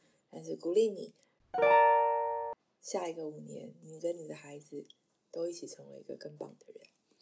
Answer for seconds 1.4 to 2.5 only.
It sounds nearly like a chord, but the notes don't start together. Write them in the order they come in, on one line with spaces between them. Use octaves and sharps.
F#5 A#4 D5 A5 A#5